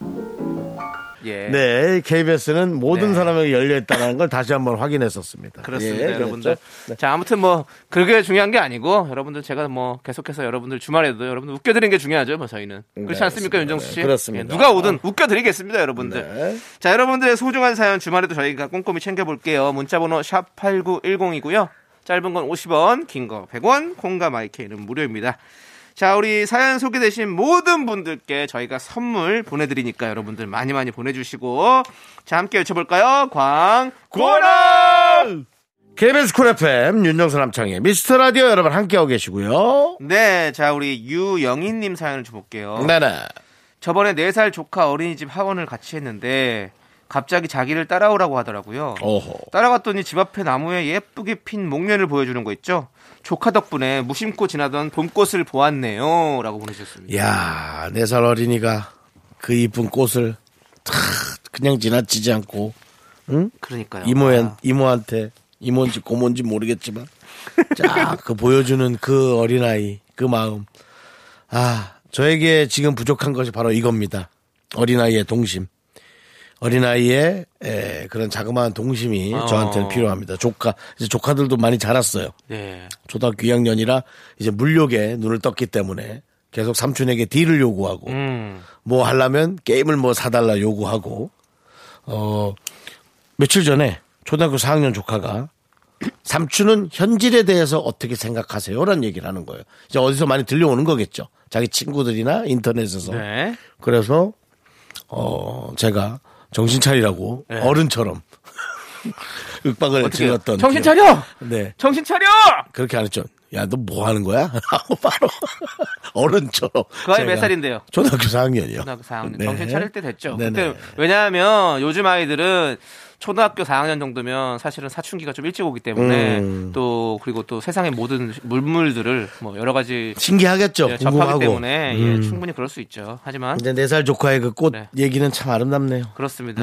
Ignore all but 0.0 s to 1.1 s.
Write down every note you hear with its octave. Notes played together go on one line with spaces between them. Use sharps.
F#1 C#3 F3
A3 F#4 A#4
E3 G3 A3 B3 C#4 E4
A1 C#5
F5 A5 C#6 D6 C#7
F6